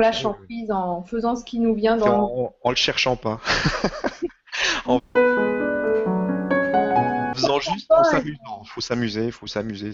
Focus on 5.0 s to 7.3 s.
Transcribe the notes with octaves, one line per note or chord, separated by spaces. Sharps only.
B3 B4
G#3
D4
A3
F#3
C#4
C#4 C#5
G#3 F#5
F#5
B2 G#5